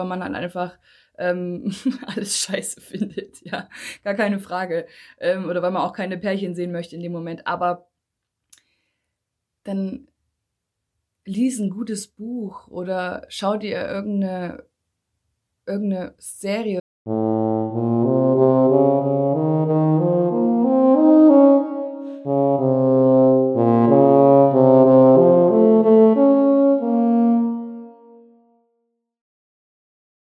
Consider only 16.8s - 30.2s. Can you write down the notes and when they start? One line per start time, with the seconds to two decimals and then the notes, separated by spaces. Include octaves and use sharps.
17.07 A2
17.72 A#2
18.04 C3
18.37 C3
18.69 C#3
19.02 C#3
19.34 D#3
19.67 D#3
19.99 F3
20.32 A#3
20.65 C4
20.97 D#4
21.29 C#4
22.26 C#3
22.59 C3
23.55 A#2
23.89 C#3
24.53 C3
24.86 C3
25.18 F3
25.50 A3
25.84 A3
26.16 C#4
26.81 A#3